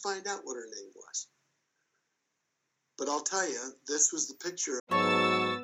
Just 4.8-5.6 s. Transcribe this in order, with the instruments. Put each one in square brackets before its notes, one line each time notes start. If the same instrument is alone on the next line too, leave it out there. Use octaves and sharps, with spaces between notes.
[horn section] G#2 F#3 [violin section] B3 E6 A6 [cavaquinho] C#5 A5 [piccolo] C#6